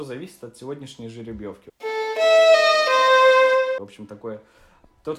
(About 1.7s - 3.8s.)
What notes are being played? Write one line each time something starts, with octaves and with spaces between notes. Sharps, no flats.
A4
E5
D#5
C5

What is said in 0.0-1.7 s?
зависит от сегодняшней жеребьевки.